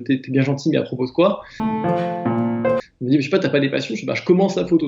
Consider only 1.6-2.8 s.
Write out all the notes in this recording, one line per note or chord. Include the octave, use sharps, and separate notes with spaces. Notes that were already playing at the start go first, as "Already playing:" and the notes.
Already playing: A3
F3
A#2
C5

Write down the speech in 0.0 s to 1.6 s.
T'es es bien gentil, mais à propos de quoi?